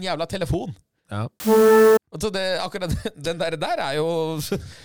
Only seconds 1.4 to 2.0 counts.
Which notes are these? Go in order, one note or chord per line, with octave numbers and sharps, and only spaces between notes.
A3